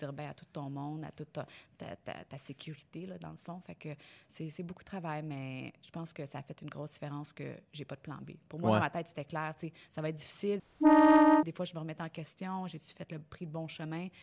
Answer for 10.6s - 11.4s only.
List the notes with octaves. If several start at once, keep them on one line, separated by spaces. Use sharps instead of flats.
D4 D#4